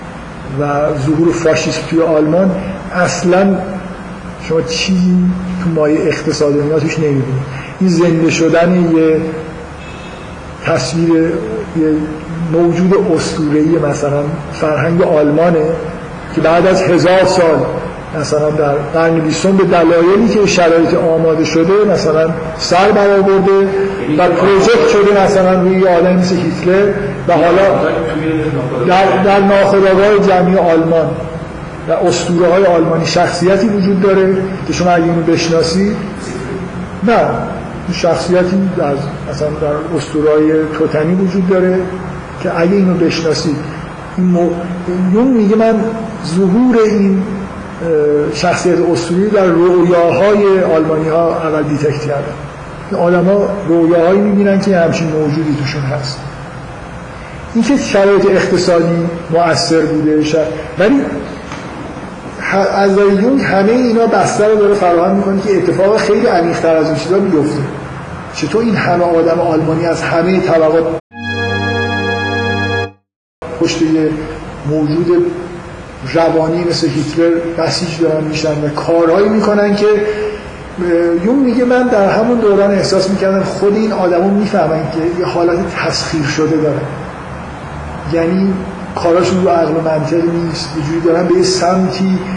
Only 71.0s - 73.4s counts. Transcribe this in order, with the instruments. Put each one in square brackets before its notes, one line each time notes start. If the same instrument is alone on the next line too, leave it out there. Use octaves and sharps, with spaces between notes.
[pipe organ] G2 A#3 G#5